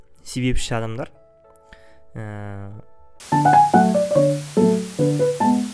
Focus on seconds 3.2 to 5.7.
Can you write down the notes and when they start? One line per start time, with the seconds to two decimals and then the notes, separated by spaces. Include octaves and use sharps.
3.32 D3 A5
3.45 F#5
3.53 G#5
3.73 F#3 A3 F#5
3.94 D5
4.11 D5
4.15 D3 C#5
4.57 F#3 A3 A4
4.99 D3 B4
5.19 B4
5.40 G#3 A5
5.44 B3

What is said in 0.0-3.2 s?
себепші адамдар? Ә,